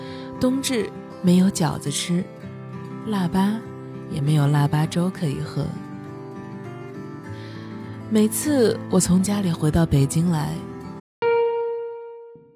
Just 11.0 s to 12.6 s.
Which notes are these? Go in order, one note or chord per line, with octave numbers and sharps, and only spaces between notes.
A#4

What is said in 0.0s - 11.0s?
冬至没有饺子吃，腊八也没有腊八粥可以喝。每次我从家里回到北京来，